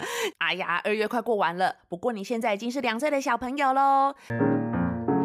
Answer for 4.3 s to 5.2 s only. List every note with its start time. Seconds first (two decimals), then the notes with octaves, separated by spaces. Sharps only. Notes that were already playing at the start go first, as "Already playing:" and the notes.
Already playing: A#2
4.39 D#3 G#3 C#4
4.73 F2
5.08 C#3 F#3 A3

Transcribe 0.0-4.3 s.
哎呀，二月快过完了，不过你现在已经是两岁的小朋友喽。